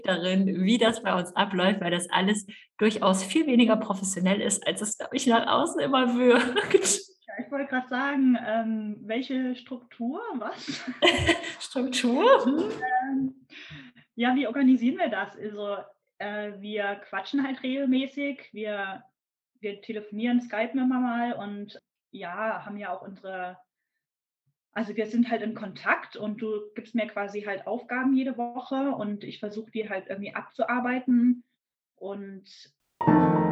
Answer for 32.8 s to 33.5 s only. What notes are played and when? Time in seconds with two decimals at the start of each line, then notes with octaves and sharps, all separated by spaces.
33.01 A#5
33.07 F2 D#3 A3 A5
33.36 A#5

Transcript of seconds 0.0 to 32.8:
darin, wie das bei uns abläuft, weil das alles durchaus viel weniger professionell ist, als es, glaube ich, nach außen immer wirkt. Ja, ich wollte gerade sagen, ähm, welche Struktur, was? Struktur? ähm, ja, wie organisieren wir das? Also, äh, wir quatschen halt regelmäßig, wir, wir telefonieren, skypen immer mal und ja, haben ja auch unsere, also wir sind halt in Kontakt und du gibst mir quasi halt Aufgaben jede Woche und ich versuche die halt irgendwie abzuarbeiten. Und